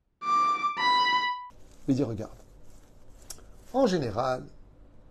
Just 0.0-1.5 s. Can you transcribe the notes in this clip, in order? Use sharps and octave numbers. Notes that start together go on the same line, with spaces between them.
D6
B5